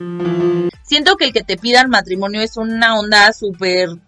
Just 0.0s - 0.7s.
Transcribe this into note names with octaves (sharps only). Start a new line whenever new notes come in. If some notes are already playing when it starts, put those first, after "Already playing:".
Already playing: F3
F3
E3
F3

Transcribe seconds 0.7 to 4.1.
Siento que el que te pidan matrimonio es una onda súper